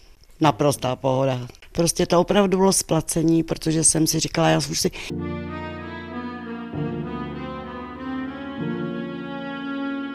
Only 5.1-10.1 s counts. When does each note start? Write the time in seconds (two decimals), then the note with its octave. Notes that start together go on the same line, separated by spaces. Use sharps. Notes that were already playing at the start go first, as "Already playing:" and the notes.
Already playing: F2 D3 F3 A#3
5.20 D4
5.49 D#4
5.81 E4
6.12 B3
6.42 A#3
6.73 D2 D3 F3 A#3
7.04 B3
7.34 C4
7.66 B3
7.96 C4
8.28 C#4
8.58 D3 F3 A#3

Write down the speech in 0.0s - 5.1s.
naprostá pohoda. Prostě to opravdu bylo splacení, protože jsem si říkala, já už si